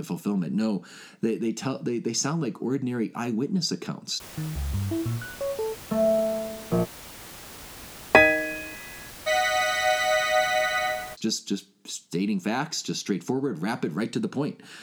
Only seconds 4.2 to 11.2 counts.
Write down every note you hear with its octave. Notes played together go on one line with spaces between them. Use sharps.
D#3
C#2
G2
E4
A#2
F#6
C#5
A4
A3
A#1
D#3 G#6 B6 D#7
D#5 F#5 B6